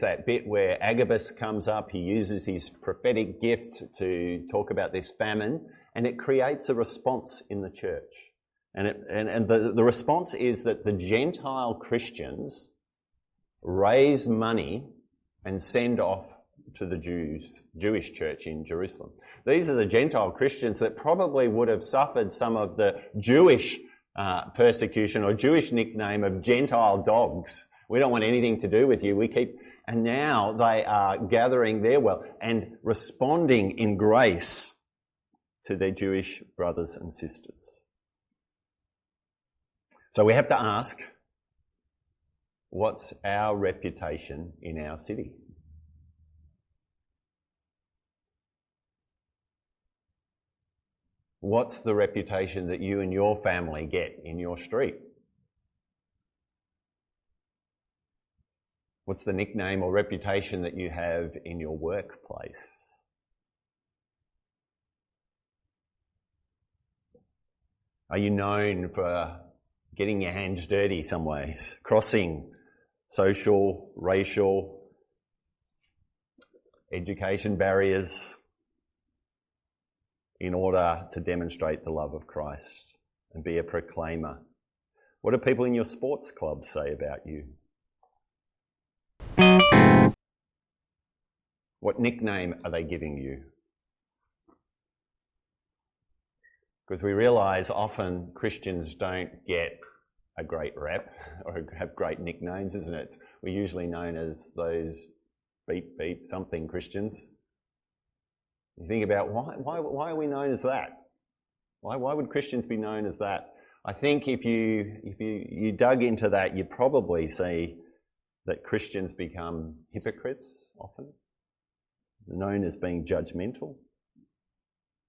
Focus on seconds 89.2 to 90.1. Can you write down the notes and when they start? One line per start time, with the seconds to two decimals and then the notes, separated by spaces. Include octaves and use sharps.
89.39 F#3 D#5
89.59 D5
89.72 F2 G#2 C3 A3 B3 C4